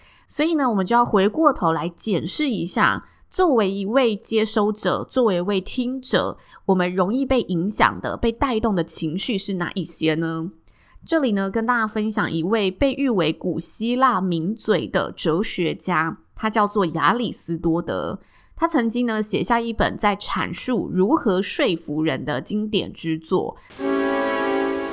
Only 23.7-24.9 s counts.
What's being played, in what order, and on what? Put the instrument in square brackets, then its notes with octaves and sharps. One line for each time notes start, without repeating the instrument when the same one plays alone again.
[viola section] A3 C4 C#4 E4 G4 C#5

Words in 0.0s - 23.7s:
所以呢，我们就要回过头来检视一下，作为一位接收者，作为一位听者，我们容易被影响的、被带动的情绪是哪一些呢？这里呢，跟大家分享一位被誉为古希腊名嘴的哲学家，他叫做亚里斯多德。他曾经呢写下一本在阐述如何说服人的经典之作，